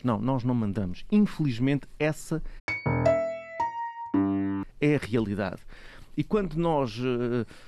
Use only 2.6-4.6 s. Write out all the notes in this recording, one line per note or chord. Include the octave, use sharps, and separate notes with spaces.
C#7
E1
E5
A#5
G2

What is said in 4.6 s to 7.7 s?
é a realidade. E quando nós eh,